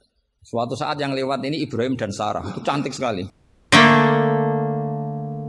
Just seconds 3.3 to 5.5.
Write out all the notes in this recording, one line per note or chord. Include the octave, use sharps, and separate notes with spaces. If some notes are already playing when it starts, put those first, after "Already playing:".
D3 A3 A#3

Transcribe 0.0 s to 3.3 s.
Suatu saat yang lewat ini Ibrahim dan Sarah itu cantik sekali.